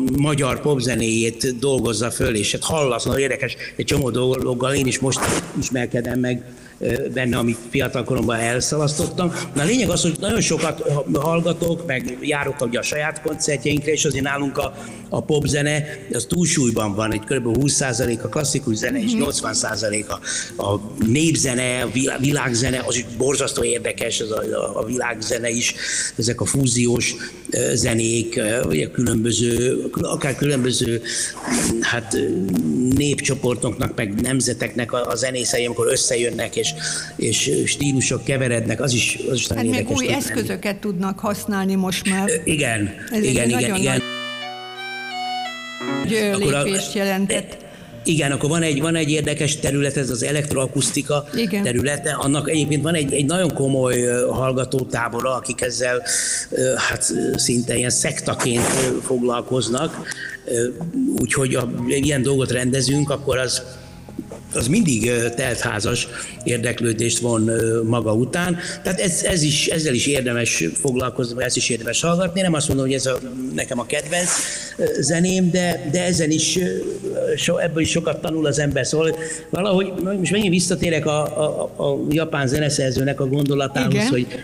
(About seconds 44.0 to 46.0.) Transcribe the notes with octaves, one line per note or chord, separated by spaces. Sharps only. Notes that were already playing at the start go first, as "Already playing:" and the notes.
Already playing: B2 D5
F#5
G5
F#5
E5
B2
C#3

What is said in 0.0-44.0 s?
magyar popzenéjét dolgozza föl, és hát hallasz, nagyon érdekes, egy csomó dologgal én is most ismerkedem meg benne, amit fiatal koromban elszalasztottam. Na a lényeg az, hogy nagyon sokat hallgatok, meg járok ugye a saját koncertjeinkre, és azért nálunk a, a popzene, az túlsúlyban van, egy kb. 20% a klasszikus zene, és 80% mhm. a, a népzene, a világzene, az is borzasztó érdekes, az a, a világzene is, ezek a fúziós zenék, vagy különböző, akár különböző hát, népcsoportoknak, meg nemzeteknek a, a zenészei, amikor összejönnek, és, és stílusok keverednek, az is, az is hát még új eszközöket lenni. tudnak használni most már. Igen, Ez igen, egy igen, igen.